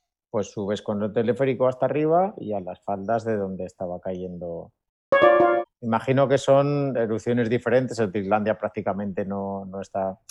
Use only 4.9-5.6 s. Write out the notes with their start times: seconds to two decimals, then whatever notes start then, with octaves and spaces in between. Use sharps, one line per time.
5.12 C#5
5.22 F4 D5
5.40 F4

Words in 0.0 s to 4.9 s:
pues subes con el teleférico hasta arriba y a las faldas de donde estaba cayendo